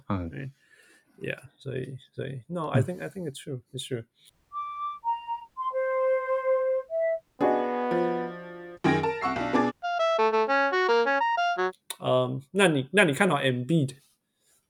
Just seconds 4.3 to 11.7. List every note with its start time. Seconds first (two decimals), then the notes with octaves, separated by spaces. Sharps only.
4.53 D6
5.05 A#5
5.58 C6
5.72 C5
6.90 E5
7.41 B3 D4 F#4 G#4 D#5
7.91 F3
8.84 F#2 D#3 G#4 G5 A#6 D7
9.03 A#4 A5
9.21 C2 F#5 C#6 E6 C7
9.36 B1 D4
9.53 B2 B3 D4 G#4 D6 A6
9.83 F5
9.99 E5
10.18 A3
10.33 A3
10.49 C#4
10.73 F#4
10.88 A#3
11.06 C#4
11.20 A#5
11.37 F5
11.58 F#3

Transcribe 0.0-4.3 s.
嗯。对 Yeah，所以所以，No，I think I think it's true, it's true。